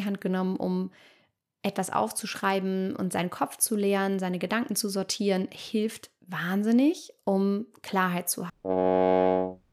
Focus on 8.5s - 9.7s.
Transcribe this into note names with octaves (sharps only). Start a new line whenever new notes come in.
F#2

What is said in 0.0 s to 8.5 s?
Hand genommen, um etwas aufzuschreiben und seinen Kopf zu leeren, seine Gedanken zu sortieren, hilft wahnsinnig, um Klarheit zu